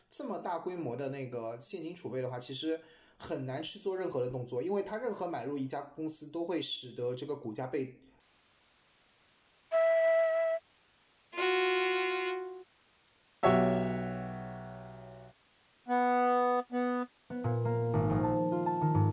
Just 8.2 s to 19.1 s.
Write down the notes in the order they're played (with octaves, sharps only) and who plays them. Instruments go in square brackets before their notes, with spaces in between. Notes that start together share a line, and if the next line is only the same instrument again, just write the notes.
[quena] E5
[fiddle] F4 F#4
[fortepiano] B1 F#4 G4 C#5 E5 E6
[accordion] B3
B3
[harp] B3
A#2
A#3
G#1
A#1
A5
F4
A5
D#3
G#2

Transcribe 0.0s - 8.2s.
这么大规模的那个现金储备的话，其实很难去做任何的动作，因为它任何买入一家公司都会使得这个股价被。